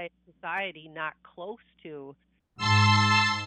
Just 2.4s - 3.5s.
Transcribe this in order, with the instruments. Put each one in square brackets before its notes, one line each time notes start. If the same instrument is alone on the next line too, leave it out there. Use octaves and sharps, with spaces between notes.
[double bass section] G#2 [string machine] A5 C6 E6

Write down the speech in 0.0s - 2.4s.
society not close to